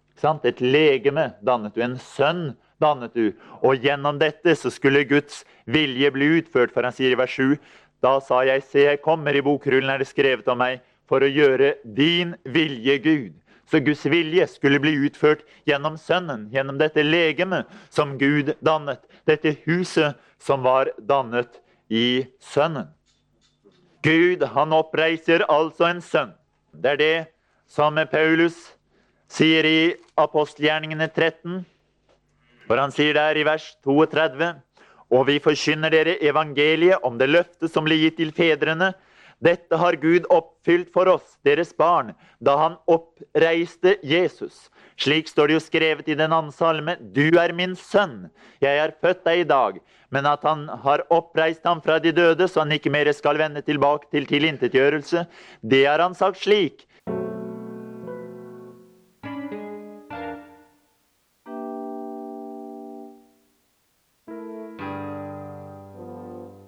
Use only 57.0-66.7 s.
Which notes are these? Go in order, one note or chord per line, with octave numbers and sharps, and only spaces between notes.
B2 F#3 A3 C4 A4
F3 B4
C#4 D4 B5
G#3 G#4
E2 D4 A#4 F5 A5
A#3 D4 G4 B4 E5 G5
A3 E4 A#4
G2 D3 G#4 G5 D#6 F6
D3 F3 B3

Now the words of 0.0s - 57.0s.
Et legeme dannet du. En sønn dannet du. Og gjennom dette så skulle Guds vilje bli utført, for han sier i vers 7. Da sa jeg, se, jeg kommer, i bokrullen er det skrevet om meg, for å gjøre din vilje, Gud. Så Guds vilje skulle bli utført gjennom Sønnen, gjennom dette legemet som Gud dannet. Dette huset som var dannet i Sønnen. Gud, han oppreiser altså en sønn. Det er det som Paulus sier i apostelgjerningene 13. For han sier der i vers 32.: Og vi forkynner dere evangeliet om det løftet som ble gitt til fedrene. Dette har Gud oppfylt for oss, deres barn, da han oppreiste Jesus. Slik står det jo skrevet i den andre salme. Du er min sønn, jeg har født deg i dag men at han har oppreist ham fra de døde, så han ikke mer skal vende tilbake til tilintetgjørelse. Det har han sagt slik.